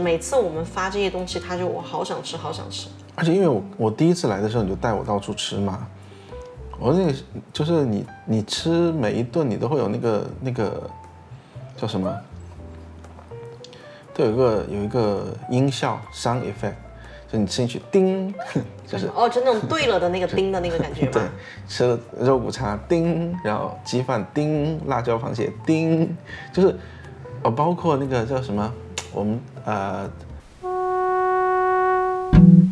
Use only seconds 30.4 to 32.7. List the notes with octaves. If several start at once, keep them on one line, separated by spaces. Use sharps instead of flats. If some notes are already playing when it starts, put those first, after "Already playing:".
F#4
E3 F#3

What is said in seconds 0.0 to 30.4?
每次我们发这些东西，他就我好想吃，好想吃。而且因为我我第一次来的时候，你就带我到处吃嘛，我那个就是你你吃每一顿你都会有那个那个叫什么，都有一个有一个音效 sound effect，就你吃进去叮，就是哦，就那种对了的那个叮的那个感觉 对。，吃了肉骨茶叮，然后鸡饭叮，辣椒螃蟹叮，就是哦，包括那个叫什么，我们呃，